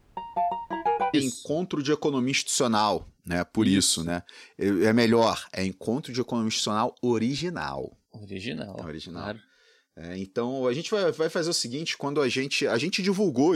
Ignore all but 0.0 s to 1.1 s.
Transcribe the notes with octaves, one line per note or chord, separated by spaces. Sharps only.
A#5
F5 A5
A#5
E4 A#5
A#4 G#5
B4 G5 B5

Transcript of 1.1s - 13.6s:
é encontro de economia institucional, né? Por isso, isso né? É, é melhor, é encontro de economia institucional original. Original. Original. Claro. É, então a gente vai, vai, fazer o seguinte, quando a gente a gente divulgou